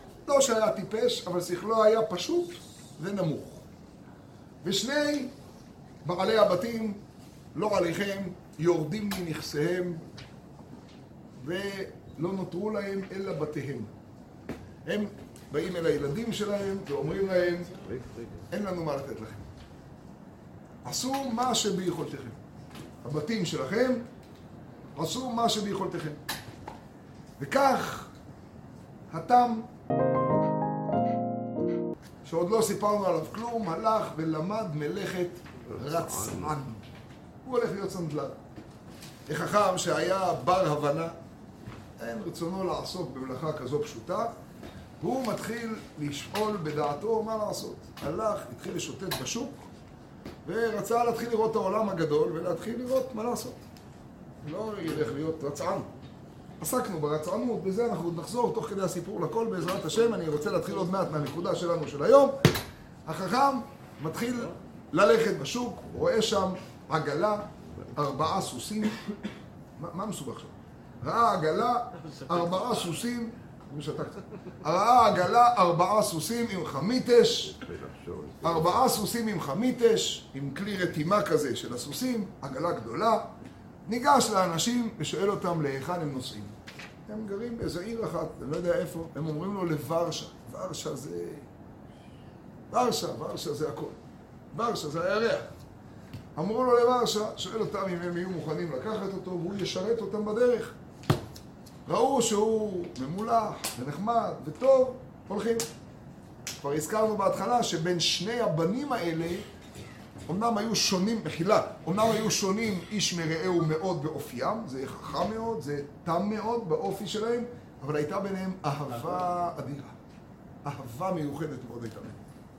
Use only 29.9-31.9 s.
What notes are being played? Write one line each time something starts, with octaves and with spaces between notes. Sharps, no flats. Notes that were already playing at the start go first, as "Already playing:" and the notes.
Already playing: C3 D#3 A#3 D#5 F5
C5
C6
D#3 G#3 C4 D#4 A#5
G#5
D#5
A#2 G#3 C4 F5
F3 A#3 D#4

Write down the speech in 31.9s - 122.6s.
שעוד לא סיפרנו עליו כלום, הלך ולמד מלאכת רצען. הוא הולך להיות סנדלן. החכם שהיה בר הבנה, אין רצונו לעסוק במלאכה כזו פשוטה, והוא מתחיל לשאול בדעתו מה לעשות. הלך, התחיל לשוטט בשוק, ורצה להתחיל לראות את העולם הגדול ולהתחיל לראות מה לעשות. לא ילך להיות רצען. עסקנו ברצענות, בזה אנחנו עוד נחזור תוך כדי הסיפור לכל בעזרת השם. אני רוצה להתחיל עוד מעט מהנקודה שלנו של היום. החכם מתחיל ללכת בשוק, רואה שם עגלה, ארבעה סוסים. מה, מה מסובך שם? ראה עגלה, ארבעה סוסים. ראה עגלה, ארבעה סוסים עם חמיתש, ארבעה סוסים עם חמיתש, עם כלי רתימה כזה של הסוסים, עגלה גדולה. ניגש לאנשים ושואל אותם להיכן הם נוסעים. הם גרים באיזו עיר אחת, אני לא יודע איפה, הם אומרים לו לוורשה. ורשה זה... ורשה, ורשה זה הכל. ורשה זה הירח. אמרו לו לוורשה, שואל אותם אם הם יהיו מוכנים לקחת אותו והוא ישרת אותם בדרך. ראו שהוא ממולח ונחמד וטוב, הולכים. כבר הזכרנו בהתחלה שבין שני הבנים האלה אמנם היו שונים, מחילה, אמנם היו שונים איש מרעהו מאוד באופיים, זה חכם מאוד, זה תם מאוד באופי שלהם, אבל הייתה ביניהם אהבה אדירה. אהבה מיוחדת מאוד הייתה ביניהם.